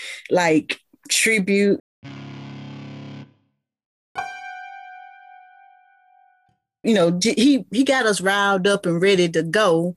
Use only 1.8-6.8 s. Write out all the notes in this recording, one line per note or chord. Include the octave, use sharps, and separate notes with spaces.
G#2 C#3
F#5 G5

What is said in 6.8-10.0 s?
You know, he he got us riled up and ready to go.